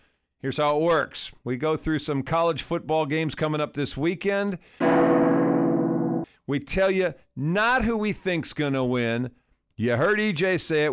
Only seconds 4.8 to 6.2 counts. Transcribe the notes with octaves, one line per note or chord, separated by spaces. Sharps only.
D#2 C#3 F3 D4 E4 B4